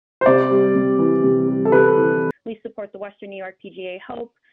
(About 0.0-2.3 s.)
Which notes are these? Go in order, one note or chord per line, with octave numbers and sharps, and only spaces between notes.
C5
C3 D5
G3
C3
E3
C3
G3
A4
C3 B4
E3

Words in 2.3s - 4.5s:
We support the Western New York PGA Hope